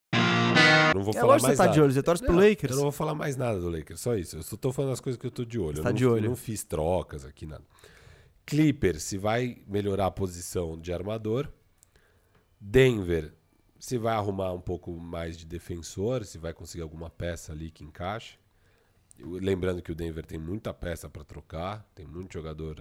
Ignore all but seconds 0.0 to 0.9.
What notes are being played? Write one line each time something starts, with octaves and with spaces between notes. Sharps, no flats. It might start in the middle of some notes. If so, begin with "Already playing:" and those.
A#2 F3
D#3 B3